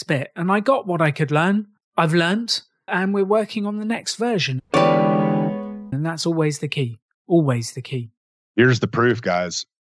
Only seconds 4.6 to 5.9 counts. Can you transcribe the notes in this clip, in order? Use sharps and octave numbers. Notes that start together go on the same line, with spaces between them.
D3 E3 G#3 B3 G4 B4 C#5 D5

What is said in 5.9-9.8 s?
And that's always the key. Always the key. Here's the proof, guys.